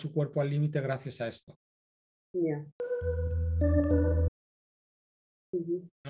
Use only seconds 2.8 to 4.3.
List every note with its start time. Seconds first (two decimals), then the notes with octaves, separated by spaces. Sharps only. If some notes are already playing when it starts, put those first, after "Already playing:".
Already playing: B4
3.01 E2
3.31 E2
3.61 D4 D5
3.84 D5
3.90 E2 B4